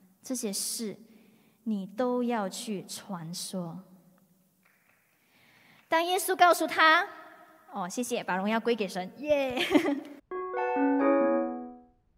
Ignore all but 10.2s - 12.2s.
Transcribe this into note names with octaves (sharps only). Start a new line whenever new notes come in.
F#4
B4 F#5 A5
C#4
E4 G#4 C#5 G#5
B3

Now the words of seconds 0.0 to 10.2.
这些事，你都要去传说。当耶稣告诉他。哦，谢谢，把荣耀归给神，耶！